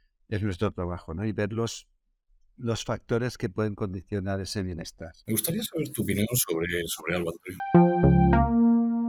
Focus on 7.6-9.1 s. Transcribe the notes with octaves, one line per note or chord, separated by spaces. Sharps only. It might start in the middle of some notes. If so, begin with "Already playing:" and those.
Already playing: G5
F3
C#2
A#3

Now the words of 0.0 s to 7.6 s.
es nuestro trabajo, ¿no? Y verlos los factores que pueden condicionar ese bienestar. Me gustaría saber tu opinión sobre, sobre algo.